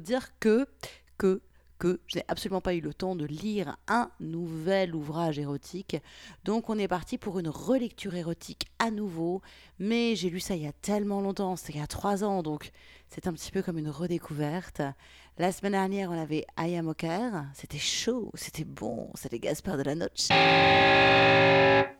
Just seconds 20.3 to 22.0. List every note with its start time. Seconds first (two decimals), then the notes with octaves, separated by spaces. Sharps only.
20.31 C#4 G4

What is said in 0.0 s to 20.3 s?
dire que, que que je n'ai absolument pas eu le temps de lire un nouvel ouvrage érotique. Donc on est parti pour une relecture érotique à nouveau. Mais j'ai lu ça il y a tellement longtemps, c'était il y a trois ans, donc c'est un petit peu comme une redécouverte. La semaine dernière, on avait Ayam Oker. C'était chaud, c'était bon, c'était Gaspard de la Noche.